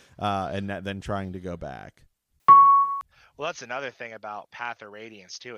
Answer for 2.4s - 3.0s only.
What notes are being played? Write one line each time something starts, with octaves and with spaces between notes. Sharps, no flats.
C#6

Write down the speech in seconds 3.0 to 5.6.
Well, that's another thing about Path of Radiance too.